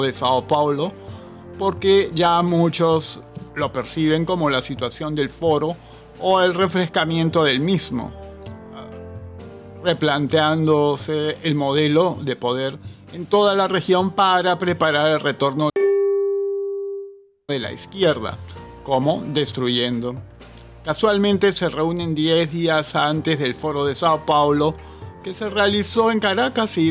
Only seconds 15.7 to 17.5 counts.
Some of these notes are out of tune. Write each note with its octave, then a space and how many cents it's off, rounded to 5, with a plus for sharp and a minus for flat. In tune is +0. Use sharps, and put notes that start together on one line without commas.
G4 +25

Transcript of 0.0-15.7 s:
de Sao Paulo? Porque ya muchos lo perciben como la situación del foro o el refrescamiento del mismo, replanteándose el modelo de poder en toda la región para preparar el retorno